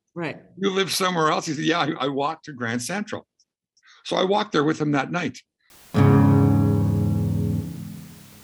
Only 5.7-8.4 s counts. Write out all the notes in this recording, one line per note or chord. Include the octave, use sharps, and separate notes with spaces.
E2 G#2 C#3